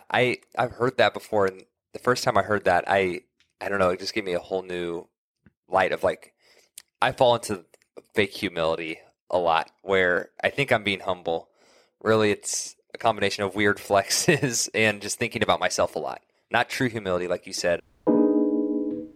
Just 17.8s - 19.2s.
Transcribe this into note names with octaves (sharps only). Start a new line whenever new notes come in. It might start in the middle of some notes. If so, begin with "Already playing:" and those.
A#3 D4 D#4 G#4 B4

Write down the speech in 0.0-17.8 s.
I I've heard that before, and the first time I heard that, I I don't know, it just gave me a whole new light of like I fall into fake humility a lot, where I think I'm being humble. Really, it's a combination of weird flexes and just thinking about myself a lot. Not true humility, like you said,